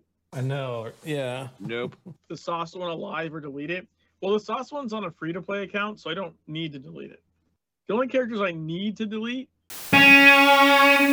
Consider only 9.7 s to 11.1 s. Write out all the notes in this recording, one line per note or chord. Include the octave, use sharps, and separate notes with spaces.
C#4